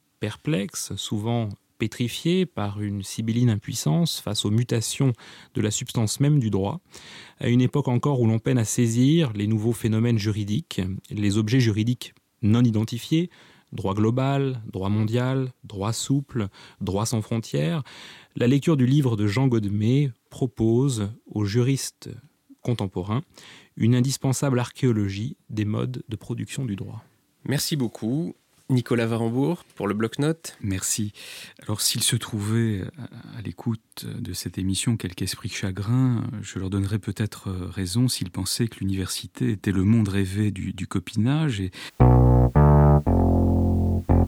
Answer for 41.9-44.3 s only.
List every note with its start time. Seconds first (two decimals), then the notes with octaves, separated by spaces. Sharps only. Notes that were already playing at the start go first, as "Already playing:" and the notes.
42.00 B1
42.56 D2
43.07 F1
44.09 F1